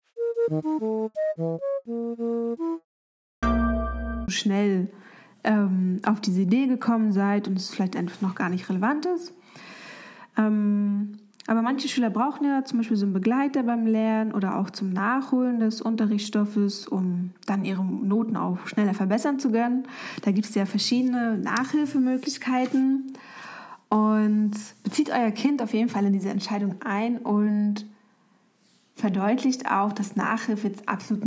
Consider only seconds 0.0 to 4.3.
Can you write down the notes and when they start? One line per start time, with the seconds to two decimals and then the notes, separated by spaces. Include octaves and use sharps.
0.18 A#4
0.36 A#4
0.49 D#3
0.64 D#4
0.80 A3
1.16 D#5
1.37 E3
1.60 C#5
1.87 A#3
2.17 A#3
2.58 E4
3.43 B1 A#3 E5 D6 G6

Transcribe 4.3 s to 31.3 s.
schnell ähm, auf diese Idee gekommen seid und es vielleicht einfach noch gar nicht relevant ist. Ähm, aber manche Schüler brauchen ja zum Beispiel so einen Begleiter beim Lernen oder auch zum Nachholen des Unterrichtsstoffes, um dann ihre Noten auch schneller verbessern zu können. Da gibt es ja verschiedene Nachhilfemöglichkeiten. Und bezieht euer Kind auf jeden Fall in diese Entscheidung ein und verdeutlicht auch, dass Nachhilfe jetzt absolut